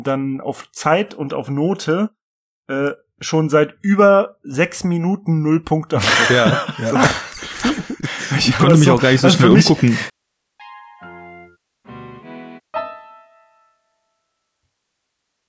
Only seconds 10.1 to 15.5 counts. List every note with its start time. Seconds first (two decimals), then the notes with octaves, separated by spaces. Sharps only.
10.60 G#5 A#5 C6
11.01 F2 F4 F5 F6
11.84 D2 B2 G3 F#4 C6
12.22 E3 G#3 B3 E4 F#4
12.74 D#5 E5 A5 E6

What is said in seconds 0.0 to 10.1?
dann auf Zeit und auf Note äh, schon seit über sechs Minuten null Punkte hatte. Ja, ja. Ich konnte mich auch gar nicht so also schnell umgucken.